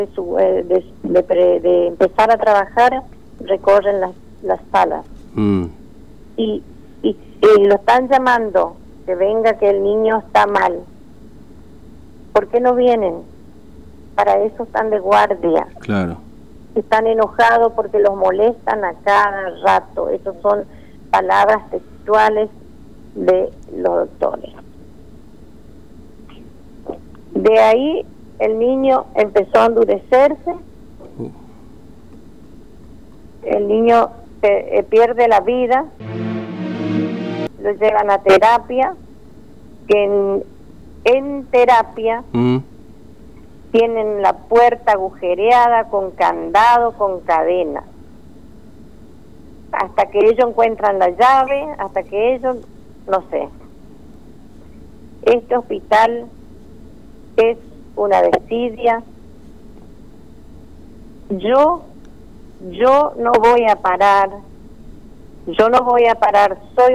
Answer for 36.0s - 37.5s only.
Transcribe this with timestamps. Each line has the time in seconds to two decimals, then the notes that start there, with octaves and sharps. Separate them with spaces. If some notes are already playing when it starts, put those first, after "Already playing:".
Already playing: A2 F3 A3
36.44 A2 F#3 A#3 D#4
37.05 A#2 F3 A#3 D#4 G4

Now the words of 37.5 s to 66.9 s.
lo llevan a terapia, que en, terapia mm. tienen la puerta agujereada con candado, con cadena. Hasta que ellos encuentran la llave, hasta que ellos, no sé. Este hospital es una desidia. Yo, yo no voy a parar yo no voy a parar, soy